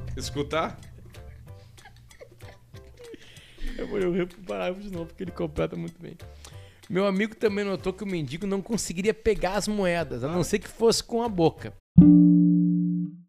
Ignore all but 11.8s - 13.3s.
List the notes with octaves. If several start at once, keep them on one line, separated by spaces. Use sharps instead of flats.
F3 D4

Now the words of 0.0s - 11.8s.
Escutar? Eu vou eu reparar de novo porque ele completa muito bem. Meu amigo também notou que o mendigo não conseguiria pegar as moedas, a não ser que fosse com a boca.